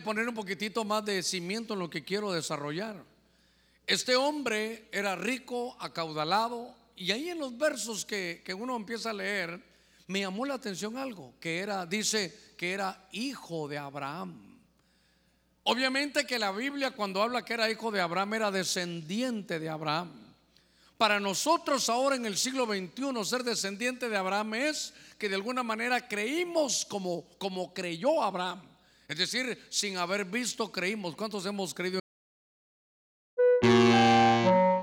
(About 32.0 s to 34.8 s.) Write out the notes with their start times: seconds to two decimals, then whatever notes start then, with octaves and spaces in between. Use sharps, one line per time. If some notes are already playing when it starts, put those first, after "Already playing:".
33.38 B4
33.63 A#2 F#4
33.93 G5
34.43 F#3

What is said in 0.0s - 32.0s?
poner un poquitito más de cimiento en lo que quiero desarrollar. Este hombre era rico, acaudalado, y ahí en los versos que, que uno empieza a leer, me llamó la atención algo, que era, dice que era hijo de Abraham. Obviamente que la Biblia cuando habla que era hijo de Abraham era descendiente de Abraham. Para nosotros ahora en el siglo XXI ser descendiente de Abraham es que de alguna manera creímos como, como creyó Abraham. Es decir, sin haber visto creímos. ¿Cuántos hemos creído